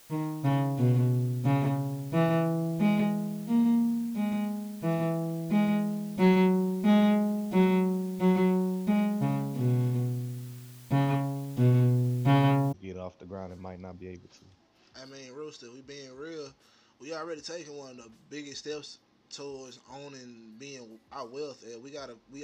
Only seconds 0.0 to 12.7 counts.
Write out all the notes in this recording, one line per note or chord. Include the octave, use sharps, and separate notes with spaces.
D#3
C#3
B2
C#3
E3
G#3
A#3
G#3
E3
G#3
F#3
G#3
F#3
F#3
G#3
C#3
B2
C#3
B2
C#3